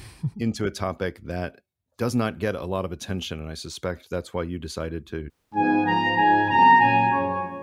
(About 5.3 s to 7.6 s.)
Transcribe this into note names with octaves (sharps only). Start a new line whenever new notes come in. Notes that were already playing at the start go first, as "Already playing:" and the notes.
G#2 F3 B3 G#5
G#2 F3 B3 A#5
G#2 F3 G#3 G#5
F2 C#3 F#3 B3 A#5
A#2 F#3 C#4 G#5
F#2 F3 G#3 C#4 C#5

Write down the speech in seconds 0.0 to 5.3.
into a topic that does not get a lot of attention, and I suspect that's why you decided to